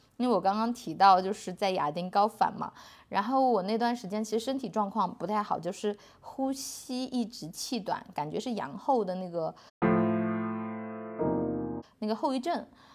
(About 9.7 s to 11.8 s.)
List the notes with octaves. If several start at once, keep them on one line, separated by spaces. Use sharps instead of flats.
A2 F3 A3
E2 C3 F3 A#3 D#4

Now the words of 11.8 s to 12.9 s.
那个后遗症。